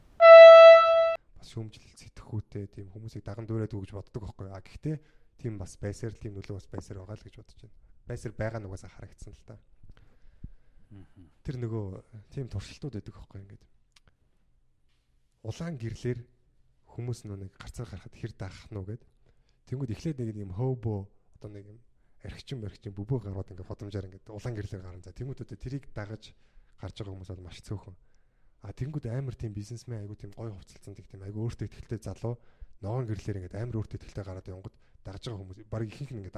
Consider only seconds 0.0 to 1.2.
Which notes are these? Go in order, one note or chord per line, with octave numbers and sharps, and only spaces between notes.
E5